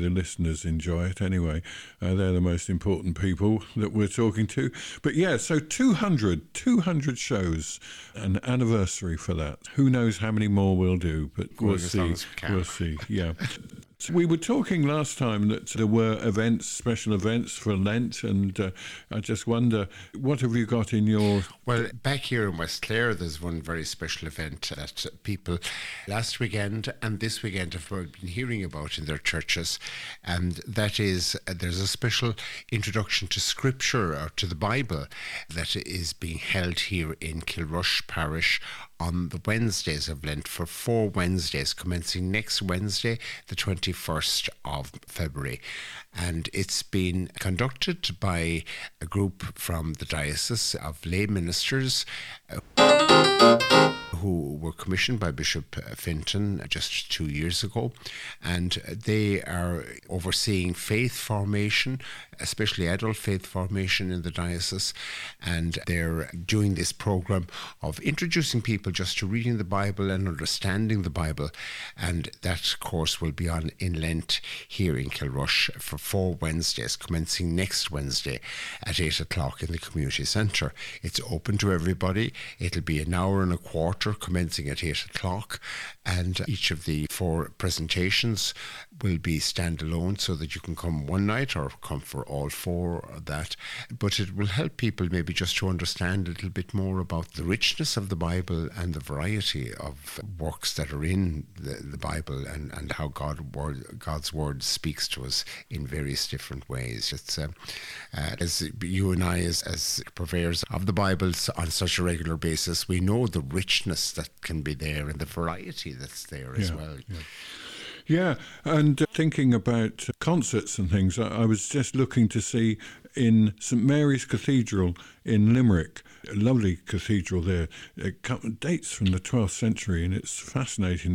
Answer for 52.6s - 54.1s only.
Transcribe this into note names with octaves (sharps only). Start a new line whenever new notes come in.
D3 G#3 C4
D4
D#4
C3 D#3 G#3 F4
G4
A#2 G#3 G#4
C5
C3 D#3 G#3 A#4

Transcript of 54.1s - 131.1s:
who were commissioned by Bishop Fintan just two years ago. And they are overseeing faith formation, especially adult faith formation in the diocese. And they're doing this program of introducing people just to reading the Bible and understanding the Bible. And that course will be on in Lent here in Kilrush for four Wednesdays, commencing next Wednesday at 8 o'clock in the community centre. It's open to everybody. It'll be an hour and a quarter commencing at 8 o'clock. And each of the four presentations will be standalone so that you can come one night or come for all four of that. But it will help people maybe just to understand a little bit more about the richness of the Bible and the variety of works that are in the, the Bible and, and how God word, God's word speaks to us in various different ways. It's uh, uh, as you and I, as, as purveyors of the Bible on such a regular basis, we know the richness that can be there and the variety that's there as well. Yeah. Yeah, and uh, thinking about concerts and things, I was just looking to see in St Mary's Cathedral in Limerick, a lovely cathedral there. It dates from the 12th century and it's fascinating